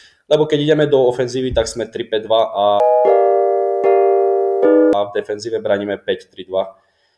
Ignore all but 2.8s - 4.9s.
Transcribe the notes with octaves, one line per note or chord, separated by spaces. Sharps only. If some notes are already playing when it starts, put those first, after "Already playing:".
Already playing: B4 D#5 G#5
G4 A#4 D5 F5
G4 A#4 D5 F5
D#4 G#4 B4 D5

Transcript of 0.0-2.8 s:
lebo keď ideme do ofenzívy, tak sme 3-5-2 a